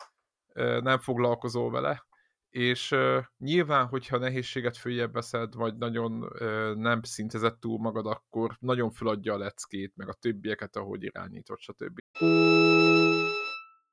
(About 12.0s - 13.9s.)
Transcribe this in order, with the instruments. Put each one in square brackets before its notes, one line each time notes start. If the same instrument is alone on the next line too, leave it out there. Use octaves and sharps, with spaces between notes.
[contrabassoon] E3 [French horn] G#4 [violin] E6